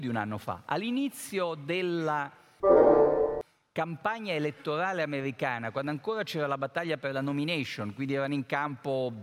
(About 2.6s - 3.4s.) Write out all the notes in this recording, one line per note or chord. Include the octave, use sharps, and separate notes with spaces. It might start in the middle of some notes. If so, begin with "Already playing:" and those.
G3
F2
D#3
A#2
D3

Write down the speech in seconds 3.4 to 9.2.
campagna elettorale americana, quando ancora c'era la battaglia per la nomination, quindi erano in campo